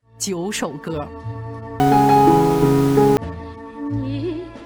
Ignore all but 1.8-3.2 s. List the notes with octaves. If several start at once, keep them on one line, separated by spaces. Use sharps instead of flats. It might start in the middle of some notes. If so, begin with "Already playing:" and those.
Already playing: C#3 F#5
G#3 G#5
G#5
E3
C#3
G#3 G#5